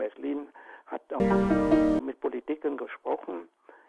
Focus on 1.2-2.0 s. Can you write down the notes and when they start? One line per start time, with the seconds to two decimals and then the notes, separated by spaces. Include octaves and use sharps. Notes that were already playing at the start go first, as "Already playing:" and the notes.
Already playing: G3 A#3
1.30 G3
1.50 D#4
1.71 D#4